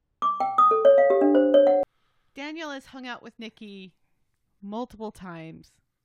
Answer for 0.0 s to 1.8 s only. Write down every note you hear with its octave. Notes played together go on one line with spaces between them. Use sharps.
D6
G5
D#6
A4
C#5
F5
G4
D4
C5
C#5
F#5